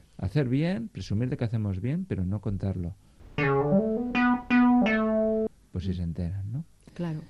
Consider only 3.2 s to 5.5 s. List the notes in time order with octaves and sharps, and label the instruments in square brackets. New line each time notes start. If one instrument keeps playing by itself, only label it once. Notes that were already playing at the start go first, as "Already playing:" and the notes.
[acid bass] D3
C#3
D3
G3
A3
B3
B3
B3
G3
A3